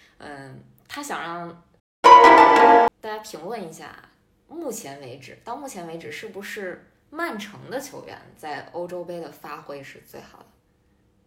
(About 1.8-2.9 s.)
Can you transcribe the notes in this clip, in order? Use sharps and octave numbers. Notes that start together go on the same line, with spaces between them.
F4 A#4 C#5 B5
F3 A#3 E4 G4
D3 A5
A#3 C#4